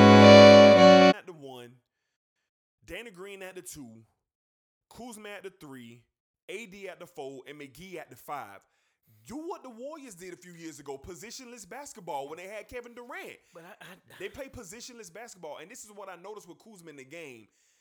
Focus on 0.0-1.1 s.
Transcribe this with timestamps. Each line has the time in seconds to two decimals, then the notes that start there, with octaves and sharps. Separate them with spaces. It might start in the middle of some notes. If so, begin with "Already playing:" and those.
Already playing: G#2 G#3 C#4 F#4 B4
0.20 D5
0.77 F#3 C#4 F#4 D5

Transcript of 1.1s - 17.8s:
at the one. Danny Green at the two, Kuzma at the three, AD at the four, and McGee at the five. Do what the Warriors did a few years ago, positionless basketball when they had Kevin Durant. But I, I They play positionless basketball, and this is what I noticed with Kuzma in the game.